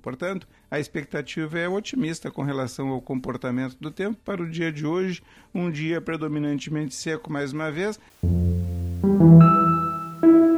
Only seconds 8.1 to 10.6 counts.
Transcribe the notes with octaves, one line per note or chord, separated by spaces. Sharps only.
F2
G3
E3
E6
E4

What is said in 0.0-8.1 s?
Portanto, a expectativa é otimista com relação ao comportamento do tempo para o dia de hoje, um dia predominantemente seco mais uma vez.